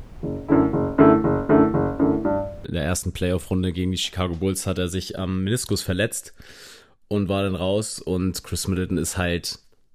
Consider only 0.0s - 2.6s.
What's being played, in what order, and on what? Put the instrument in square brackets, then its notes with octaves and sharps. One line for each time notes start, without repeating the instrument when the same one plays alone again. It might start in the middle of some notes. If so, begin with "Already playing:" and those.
[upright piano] F#1
F#2 D3 A3 E4
F#1
F#2 D3 A3 E4
F#1
F#2 D3 A3 E4
F#1
F#2 D3 A3 E4
G2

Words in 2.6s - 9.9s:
in der ersten Playoff-Runde gegen die Chicago Bulls hat er sich am Meniskus verletzt und war dann raus. Und Chris Middleton ist halt